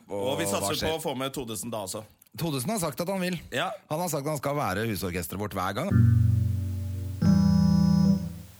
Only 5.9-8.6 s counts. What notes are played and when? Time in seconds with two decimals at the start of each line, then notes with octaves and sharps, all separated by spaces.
5.91 F#2 A#2
7.22 E2 G#2 E3 G3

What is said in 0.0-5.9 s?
Og vi satser på å få med Todesen da også. Todesen har sagt at han vil. Ja, Han har sagt at han skal være husorkesteret vårt hver gang.